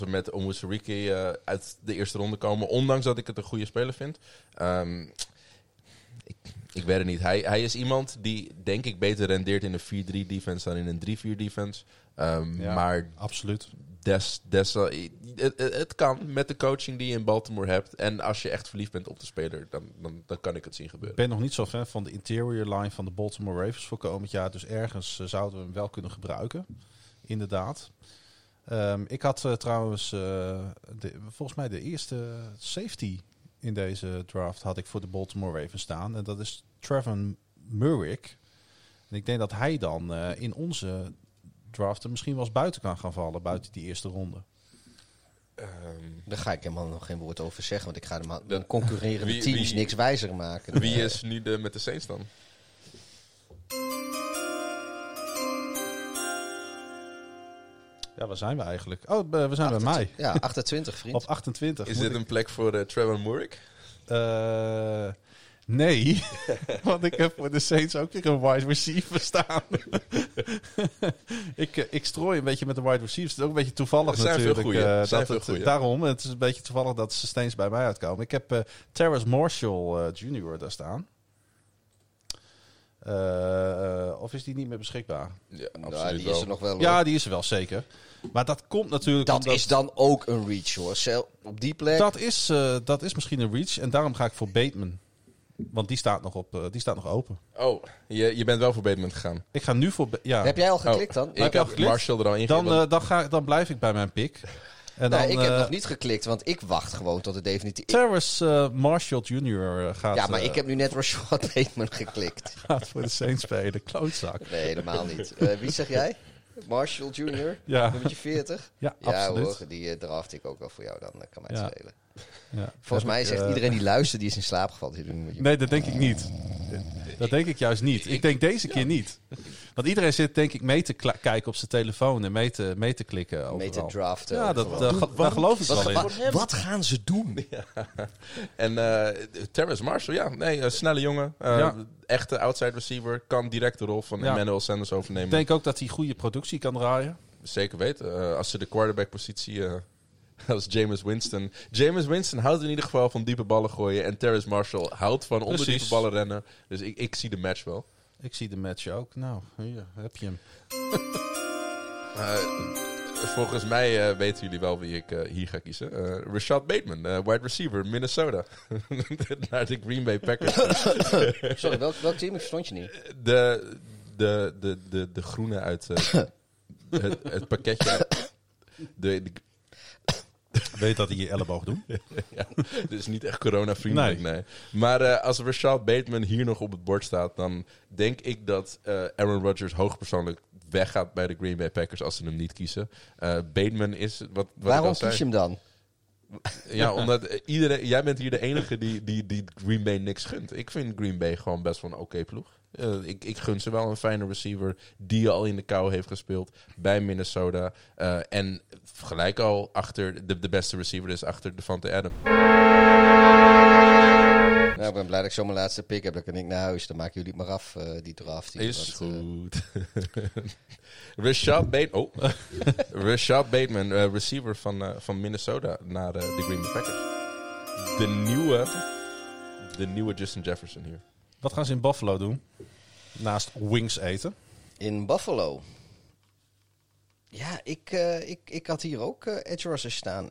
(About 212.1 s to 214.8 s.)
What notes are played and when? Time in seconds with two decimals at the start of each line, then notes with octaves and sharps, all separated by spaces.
212.26 A3 C4 A#4 C#5 G#5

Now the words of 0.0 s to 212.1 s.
we met Omwusarike eh uit de eerste ronde komen. Ondanks dat ik het een goede speler vind. Ehm, ik, ik weet het niet. Hij, hij is iemand die denk ik beter rendeert in een 4-3 defense dan in een 3-4 defense. Ehm, Ja, maar absoluut. Des, des, eh, het, het, kan met de coaching die je in Baltimore hebt. En als je echt verliefd bent op de speler, dan, dan, dan kan ik het zien Ik gebeuren. ben nog niet zo fan van de interior line van de Baltimore Ravens voor komend jaar. Dus ergens eh, zouden we hem wel kunnen gebruiken. Inderdaad. Ehm, ik had eh, trouwens, volgens mij de eerste safety in deze draft had ik voor de Baltimore Ravens staan. En dat is Trevor Murrick. Ik denk dat hij dan in onze draften misschien wel eens buiten kan gaan vallen, buiten die eerste ronde. Ehm, Daar ga ik helemaal nog geen woord over zeggen, want ik ga de, de concurrerende wie- teams wie- niks wijzer maken. wie is nu de, met de Saints dan? Ja, waar zijn we eigenlijk? Oh, we zijn bij mij. Ja, 28 vriend. Op 28. Is dit ik- een plek voor uh, Trevor Murray? Eh, nee, want ik heb voor de Saints ook weer een wide receiver staan. ik, eh, ik strooi een beetje met de wide receivers. Het is ook een beetje toevallig zijn veel natuurlijk. goeie. zijn dat veel het, goeie. daarom, het is een beetje toevallig dat ze steeds bij mij uitkomen. Ik heb eh Terrace Marshall eh, Jr. daar staan. Of is die niet meer beschikbaar? Ja, nou, die is er nog wel. hoor. Ja, die is er wel zeker. Maar dat komt natuurlijk dat omdat- is dan ook een reach hoor. Op die plek. Dat is, eh, dat is misschien een reach. En daarom ga ik voor Bateman. Want die staat nog, op, eh, die staat nog open. Oh, je, je bent wel voor Bateman gegaan. Ik ga nu voor... Ja. Heb jij al geklikt dan? Oh, Heb ik al heb geklikt? Marshall er al in dan, eh, dan, ga, dan blijf ik bij mijn pick. En dan, nee, ik heb eh, nog niet geklikt, want ik wacht gewoon tot het definitief... Ik- Terrace eh, Marshall Jr. gaat, ja, maar ik heb nu net Rashad Bateman geklikt. gaat voor de Saints spelen. Klootzak. Nee, helemaal niet. Eh, wie zeg jij? Marshall Jr. Ja. Nummertje 40? Ja, ja absoluut. hoor, die draft ik ook wel voor jou dan. Dat kan mij Ja. schelen. Ja. Volgens mij zegt eh, iedereen die luistert, die is in slaap gevallen. Nee, dat denk ik niet. Dat denk ik juist niet. Ik denk deze keer niet. Want iedereen zit denk ik mee te kijken op zijn telefoon en mee te, mee te klikken. Mee te overal. draften. Ja, dat, overal. eh, daar geloof ik wat, wel in. wat, wat gaan ze doen? En eh Terrence Marshall, ja, nee, een snelle jongen. eh, Ja. Echte outside receiver. Kan direct de rol van Ja. Emmanuel Sanders overnemen. Ik denk ook dat hij goede productie kan draaien. Zeker weten. Eh, als ze de quarterback positie... eh als Jameis Winston. Jameis Winston houdt in ieder geval van diepe ballen gooien. En Terrence Marshall houdt van onder Precies. diepe ballen rennen. Dus ik, ik zie de match wel. Ik zie de match ook. Nou, hier heb je hem. Eh, volgens mij eh, weten jullie wel wie ik eh, hier ga kiezen. Eh Rashad Bateman, eh, wide receiver, Minnesota. Naar de Green Bay Packers. Sorry, welk, welk team? Ik verstond je niet. de, de, de, de, de groene uit eh, het, het pakketje. De, de, Weet dat hij je elleboog doet. ja, dit is niet echt corona-vriendelijk, Nee. nee. Maar eh, als Rashad Bateman hier nog op het bord staat, dan denk ik dat eh, Aaron Rodgers hoogpersoonlijk weggaat bij de Green Bay Packers als ze hem niet kiezen. Eh, Bateman is, wat, wat Waarom kies je hem dan? Ja, omdat iedereen, jij bent hier de enige die, die, die Green Bay niks gunt. Ik vind Green Bay gewoon best wel een oké ploeg. Eh, ik, ik gun ze wel een fijne receiver die al in de kou heeft gespeeld bij Minnesota. Eh, en gelijk al achter de, de beste receiver is achter Devante Adams.